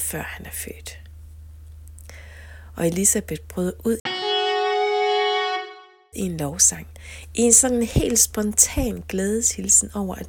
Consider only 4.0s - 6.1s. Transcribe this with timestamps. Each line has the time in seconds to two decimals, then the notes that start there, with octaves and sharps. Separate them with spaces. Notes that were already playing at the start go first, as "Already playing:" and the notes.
4.06 F#4
4.23 G#4